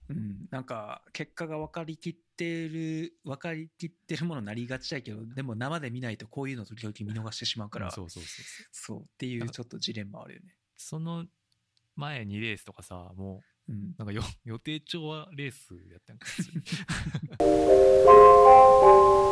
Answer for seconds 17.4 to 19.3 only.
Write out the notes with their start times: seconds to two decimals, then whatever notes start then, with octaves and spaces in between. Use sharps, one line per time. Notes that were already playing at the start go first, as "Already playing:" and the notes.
Already playing: D#4 G4 A#4 D5 F5
17.67 G4 C5 D#5
18.05 G#4 C5 F5 C6
18.43 C5 G5 C6
18.82 G4 D5 G#5 C6